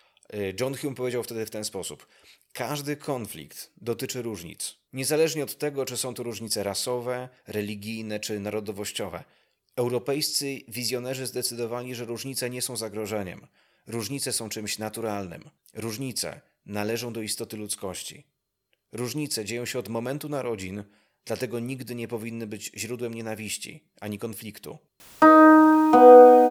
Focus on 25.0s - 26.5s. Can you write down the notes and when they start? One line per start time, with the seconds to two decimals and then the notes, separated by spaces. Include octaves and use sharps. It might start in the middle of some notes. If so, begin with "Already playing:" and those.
25.22 D#4
25.93 B3